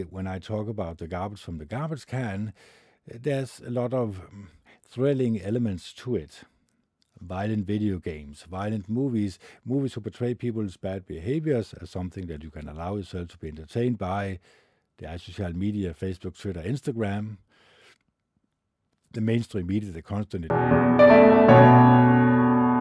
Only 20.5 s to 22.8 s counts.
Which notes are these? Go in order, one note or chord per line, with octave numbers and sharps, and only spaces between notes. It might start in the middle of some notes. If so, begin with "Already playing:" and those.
Already playing: E2 B2
E2
D5
A3 E5
E5
B2 C#5